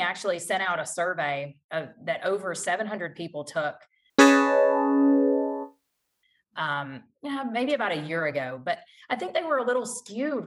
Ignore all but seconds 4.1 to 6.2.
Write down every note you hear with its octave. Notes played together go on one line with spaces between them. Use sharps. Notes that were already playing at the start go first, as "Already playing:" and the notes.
C#4 G#4 B4 C#5 D#5 A5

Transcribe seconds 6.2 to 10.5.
um, yeah, maybe about a year ago. But I think they were a little skewed,